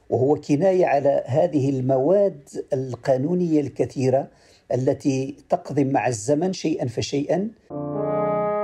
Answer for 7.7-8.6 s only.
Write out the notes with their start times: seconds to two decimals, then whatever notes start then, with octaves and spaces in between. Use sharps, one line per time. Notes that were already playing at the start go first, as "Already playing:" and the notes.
Already playing: F2 D3 F3
7.93 G#3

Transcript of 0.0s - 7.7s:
وهو كناية على هذه المواد القانونية الكثيرة التي تقضي مع الزمن شيئا فشيئا